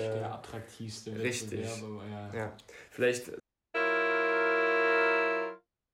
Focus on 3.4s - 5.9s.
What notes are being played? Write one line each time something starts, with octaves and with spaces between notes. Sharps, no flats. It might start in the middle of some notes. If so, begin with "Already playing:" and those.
F#3 E4 F4 A#4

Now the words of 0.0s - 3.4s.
äh, der attraktivste Richtig. Ja. ja. Vielleicht